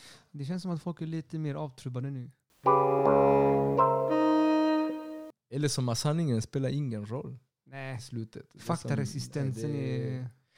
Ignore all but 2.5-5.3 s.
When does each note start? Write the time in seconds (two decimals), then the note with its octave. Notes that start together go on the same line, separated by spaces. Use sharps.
2.66 C#3 G4 B4
3.05 C#2
3.77 A#4 C5 E5
4.10 D#4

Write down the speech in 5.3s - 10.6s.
Eller som att sanningen spelar ingen roll i Nej, slutet. Det är faktaresistensen det- är